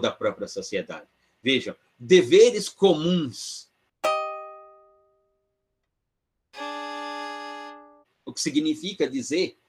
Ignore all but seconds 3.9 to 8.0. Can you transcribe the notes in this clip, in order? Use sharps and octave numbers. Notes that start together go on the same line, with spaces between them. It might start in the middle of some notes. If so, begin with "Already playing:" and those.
G4 D#5
D4 G#4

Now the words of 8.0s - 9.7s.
o que significa dizer